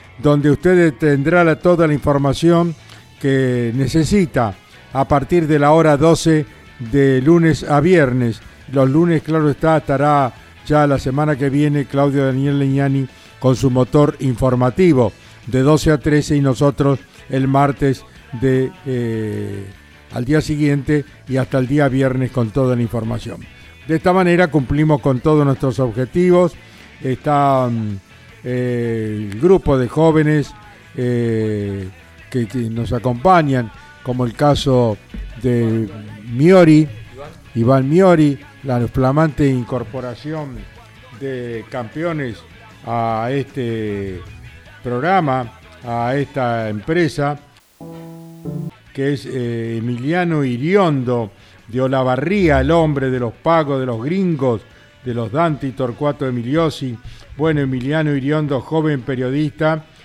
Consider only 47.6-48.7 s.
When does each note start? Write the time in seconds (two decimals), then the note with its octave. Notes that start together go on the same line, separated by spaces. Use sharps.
47.80 E3
48.45 D3 F3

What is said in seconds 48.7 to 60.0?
que es eh, Emiliano Iriondo de Olavarría, el hombre de los pagos de los gringos, de los Dante y Torcuato Emiliosi. Bueno, Emiliano Iriondo, joven periodista,